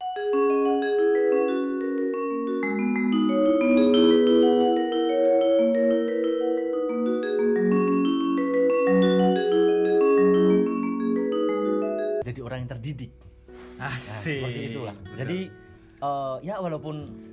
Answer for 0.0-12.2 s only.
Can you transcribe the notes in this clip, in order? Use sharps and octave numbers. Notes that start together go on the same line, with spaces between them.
F#5
G#4
C#4
D#5
F#5
G#4
E4
B4
C#4
F#4
C#4
A#4
A#4
C#4
A#3
F#4
G#3
B3
G#3
D#4
C#5
E4
B3
G#4
E4
B4
E4
F#5
F#5
A#4
E4
C#5
C#5
E4
A#3
A#4
E4
B4
E4
F#5
B4
D#4
A#3
F#4
G#4
A#3
F#3
C#4
C#4
E4
C#4
B4
B4
C#4
F#3
F#4
F#5
G#4
E4
D#5
G#4
C#4
F#3
E4
A#3
C#4
A#3
G#4
B4
D#4
G#3
F#4
E5
G#4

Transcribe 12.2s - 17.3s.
jadi orang yang terdidik. Nah, Asik. seperti itulah jadi eh, ya walaupun